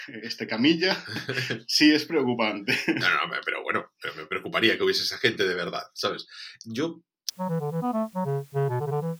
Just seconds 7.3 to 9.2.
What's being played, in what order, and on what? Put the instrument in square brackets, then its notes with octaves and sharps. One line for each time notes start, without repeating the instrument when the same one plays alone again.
[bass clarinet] F#3
E3
D3
E3
B3
A3
F#3
C#3
C#3
B2
D3
C#3
D3
E3